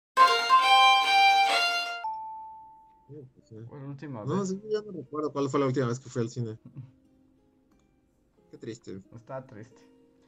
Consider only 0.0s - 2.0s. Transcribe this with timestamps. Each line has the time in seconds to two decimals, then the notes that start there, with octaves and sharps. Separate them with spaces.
0.17 C5 F5
0.27 A#4
0.39 A#4
0.49 C5
0.61 G5
1.04 A#4 G5
1.48 F5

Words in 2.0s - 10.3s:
Sí, pues, la última No, vez. sí, ya no recuerdo cuál fue la última vez que fui al cine. Qué triste. Está triste.